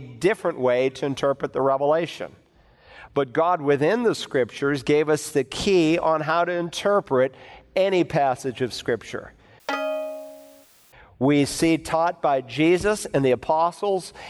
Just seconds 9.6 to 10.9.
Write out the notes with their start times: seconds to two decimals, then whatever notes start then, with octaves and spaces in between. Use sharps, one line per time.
9.69 C#4 D#5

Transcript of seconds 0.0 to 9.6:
different way to interpret the Revelation. But God within the Scriptures gave us the key on how to interpret any passage of Scripture.